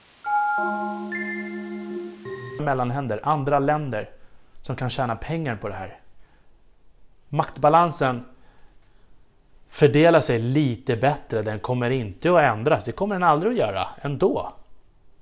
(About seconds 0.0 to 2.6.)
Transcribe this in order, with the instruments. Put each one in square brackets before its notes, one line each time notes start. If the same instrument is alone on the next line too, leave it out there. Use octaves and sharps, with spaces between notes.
[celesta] G#5 F6
[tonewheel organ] G#3 F4
[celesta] A6 C7
[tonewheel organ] B2 A#6 [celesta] G4